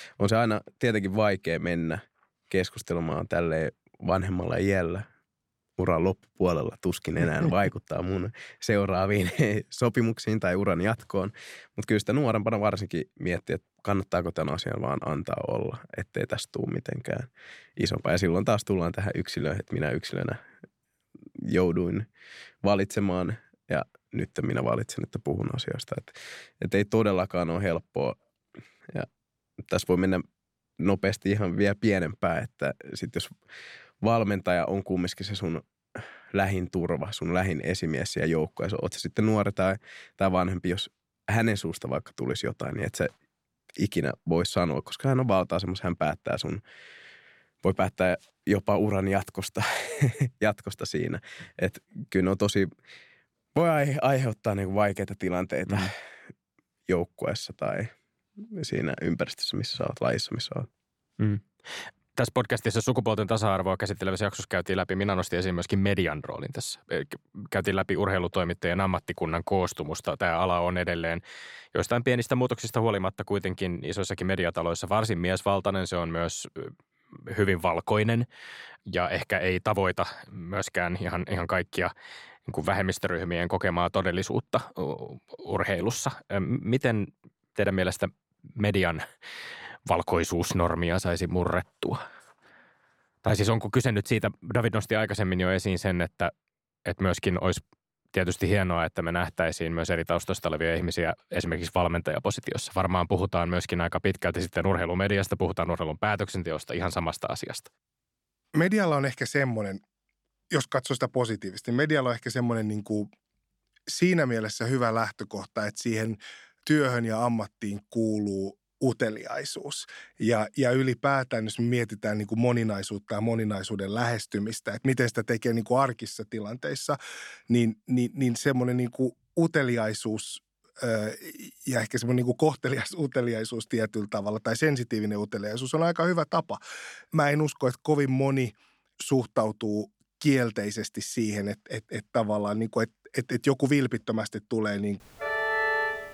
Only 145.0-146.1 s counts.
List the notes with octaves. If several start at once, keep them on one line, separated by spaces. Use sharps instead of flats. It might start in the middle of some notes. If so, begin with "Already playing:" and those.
G#4 A4 D5 E5